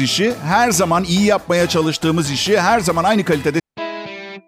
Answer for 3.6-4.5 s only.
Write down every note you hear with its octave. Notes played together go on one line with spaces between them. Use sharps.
G#3 E4
G3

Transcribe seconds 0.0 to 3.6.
işi, her zaman iyi yapmaya çalıştığımız işi, her zaman aynı kalitede